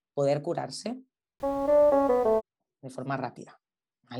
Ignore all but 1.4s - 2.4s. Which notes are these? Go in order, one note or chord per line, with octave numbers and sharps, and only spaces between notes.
C#4
D4
C#4
B3
A3